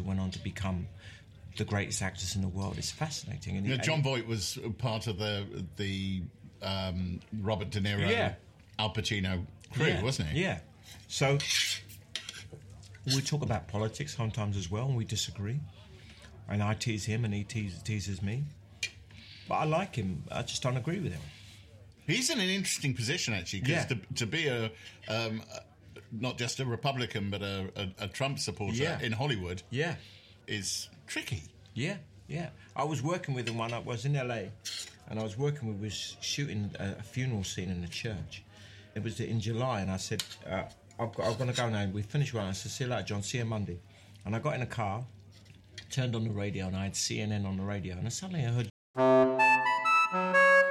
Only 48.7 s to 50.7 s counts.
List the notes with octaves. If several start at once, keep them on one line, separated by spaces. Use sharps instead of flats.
C3
A5
B5
E6
F#3
C#5